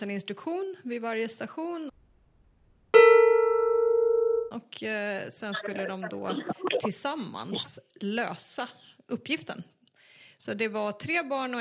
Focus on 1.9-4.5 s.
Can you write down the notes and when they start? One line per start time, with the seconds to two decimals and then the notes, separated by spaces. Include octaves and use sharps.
2.94 A4 A#4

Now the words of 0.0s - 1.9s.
en instruktion vid varje station